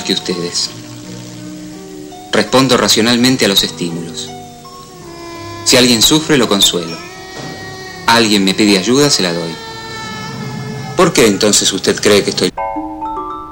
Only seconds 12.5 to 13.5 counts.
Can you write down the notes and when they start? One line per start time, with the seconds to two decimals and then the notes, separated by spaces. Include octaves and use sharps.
12.57 C#5 E5 F#5 G5 A5 B5
12.76 D#4
13.02 A5 E6
13.17 F#4 D6
13.30 E6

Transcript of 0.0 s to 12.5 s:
que ustedes. Respondo racionalmente a los estímulos. Si alguien sufre, lo consuelo. Alguien me pide ayuda, se la doy. ¿Por qué entonces usted cree que estoy